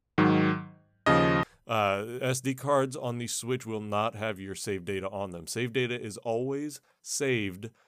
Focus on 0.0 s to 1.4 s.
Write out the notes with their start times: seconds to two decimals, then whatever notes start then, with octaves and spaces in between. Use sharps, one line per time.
0.18 G#2 D#3 F#3
1.06 D#2 C#3 F3 D#5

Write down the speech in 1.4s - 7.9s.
Uh, SD cards on the Switch will not have your save data on them. Save data is always saved